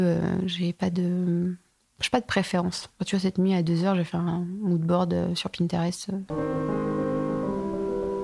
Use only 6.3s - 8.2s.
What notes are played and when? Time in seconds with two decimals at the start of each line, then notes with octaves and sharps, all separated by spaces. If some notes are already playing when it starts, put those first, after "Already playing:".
Already playing: D#3 D4
6.38 C4
6.53 D#3
6.68 G#3
6.83 D#3
6.98 C4
7.12 D#3
7.28 G#3
7.43 G3
7.57 E4
7.73 G3
7.88 B3
8.02 G3